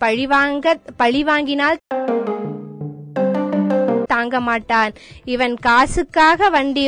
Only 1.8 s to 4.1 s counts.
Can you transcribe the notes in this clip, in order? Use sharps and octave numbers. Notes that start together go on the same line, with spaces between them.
C4 C5
G#3 A#3 A#4
G#3 G#4
D3
D3
G3 C4 C5
D4 D5
G3 D4 D5
C4 C5
C3 A#3 A#4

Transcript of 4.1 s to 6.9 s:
தாங்க மாட்டான். இவன் காசுக்காக வண்டி